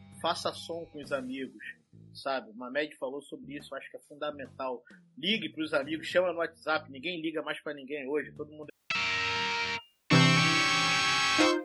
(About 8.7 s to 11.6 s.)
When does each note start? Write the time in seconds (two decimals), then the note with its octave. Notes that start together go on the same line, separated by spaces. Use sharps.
8.91 A#4 E5
10.11 C3 E3 C4 D4 C#6 E6 G6
10.37 C#4 G4
11.38 D#4 F4 C5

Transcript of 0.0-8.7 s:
faça som com os amigos sabe? O Mamed falou sobre isso, acho que é fundamental. Ligue para os amigos, chama no WhatsApp, ninguém liga mais para ninguém hoje, todo mundo